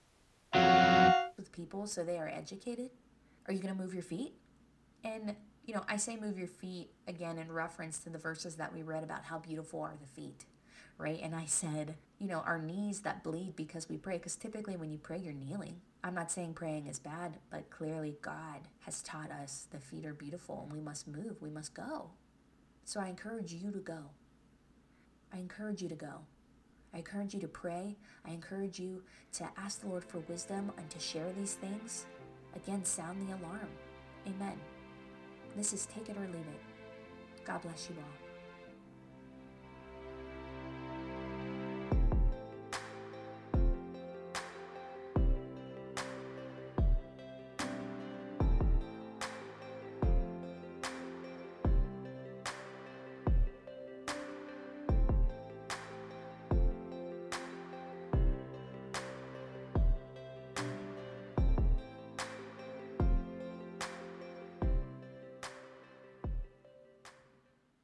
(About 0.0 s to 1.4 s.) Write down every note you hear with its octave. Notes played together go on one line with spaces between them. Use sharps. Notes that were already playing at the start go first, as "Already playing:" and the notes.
F2 F#3 F#4 F5 F#5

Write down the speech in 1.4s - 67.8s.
with people so they are educated? Are you going to move your feet? And you know, I say move your feet again in reference to the verses that we read about how beautiful are the feet, right? And I said, you know, our knees that bleed because we pray, because typically when you pray, you're kneeling. I'm not saying praying is bad, but clearly God has taught us the feet are beautiful and we must move, we must go. So I encourage you to go. I encourage you to go. I encourage you to pray. I encourage you to ask the Lord for wisdom and to share these things. Again, sound the alarm. Amen. This is Take It or Leave It. God bless you all.